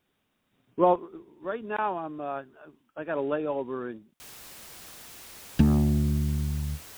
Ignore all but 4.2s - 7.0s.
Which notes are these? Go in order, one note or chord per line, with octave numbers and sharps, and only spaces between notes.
D2 A3